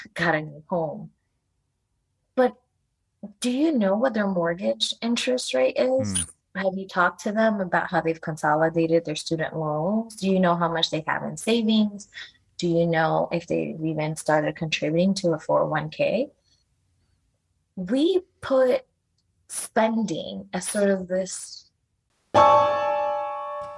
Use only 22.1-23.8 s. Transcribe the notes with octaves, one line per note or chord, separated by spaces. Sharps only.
D5 G#5 A5 C#6 E6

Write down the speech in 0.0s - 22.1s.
got a new home. But do you know what their mortgage interest rate is? Mm. Have you talked to them about how they've consolidated their student loans? Do you know how much they have in savings? Do you know if they've even started contributing to a 401k? We put spending as sort of this